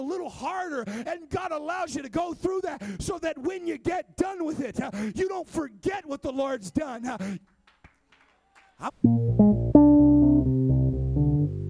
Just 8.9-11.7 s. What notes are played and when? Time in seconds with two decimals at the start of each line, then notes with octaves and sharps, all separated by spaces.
9.04 A#2 A#3
9.28 A#1
9.39 G#3
9.51 A#1
9.75 C2 D4
9.99 C2
10.22 C3
10.46 C3
10.69 C2
10.93 C2
11.16 D3
11.39 G1